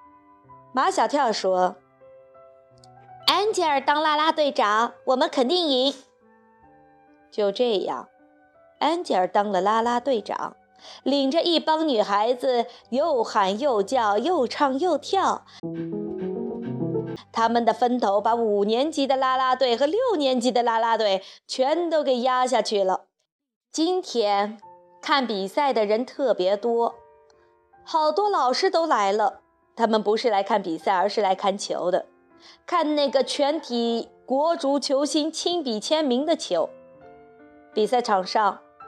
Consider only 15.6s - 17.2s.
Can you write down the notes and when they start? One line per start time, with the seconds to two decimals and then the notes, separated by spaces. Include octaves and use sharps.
15.63 E3
15.77 E3
15.92 G#3
16.07 F#4
16.21 F#3
16.36 A#3
16.50 A#3
16.66 C3
16.80 E3
16.94 A4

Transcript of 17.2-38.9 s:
他们的分头把五年级的啦啦队和六年级的啦啦队全都给压下去了。今天看比赛的人特别多，好多老师都来了。他们不是来看比赛，而是来看球的，看那个全体国足球星亲笔签名的球。比赛场上